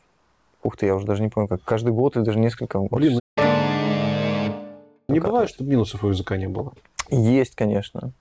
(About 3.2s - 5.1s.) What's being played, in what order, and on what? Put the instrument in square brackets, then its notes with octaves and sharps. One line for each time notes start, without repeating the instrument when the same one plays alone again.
[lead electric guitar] G#2 [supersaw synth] D3 G#3 A#3 [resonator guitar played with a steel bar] D4 A4 [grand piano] D5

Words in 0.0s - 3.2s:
ух ты, я уже даже не помню, как каждый год или даже несколько Блин, ну